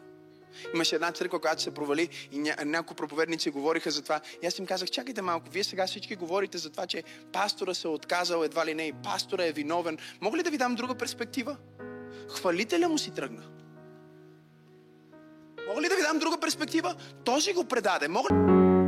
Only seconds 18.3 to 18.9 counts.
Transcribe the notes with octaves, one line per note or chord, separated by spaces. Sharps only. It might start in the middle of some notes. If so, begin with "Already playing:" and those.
Already playing: F#2 G#3
F#3